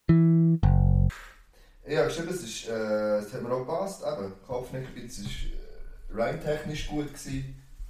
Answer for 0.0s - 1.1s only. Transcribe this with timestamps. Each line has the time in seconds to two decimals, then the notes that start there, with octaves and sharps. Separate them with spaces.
0.09 E3
0.63 F#1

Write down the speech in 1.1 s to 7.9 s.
Ich habe geschrieben, es, ist, äh, es hat mir auch gepasst. Eben, Kopfnicker-Beat es ist äh, rein technisch gut gewesen.